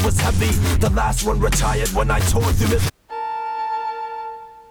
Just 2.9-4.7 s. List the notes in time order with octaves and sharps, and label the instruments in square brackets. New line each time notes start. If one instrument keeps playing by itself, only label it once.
[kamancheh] A#4 A5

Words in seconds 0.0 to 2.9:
was heavy. The last one retired when I tore through his